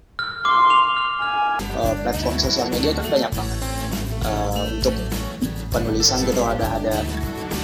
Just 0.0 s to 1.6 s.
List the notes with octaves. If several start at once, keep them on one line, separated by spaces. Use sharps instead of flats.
F6
C6 D6
F7
F6
G#5 F6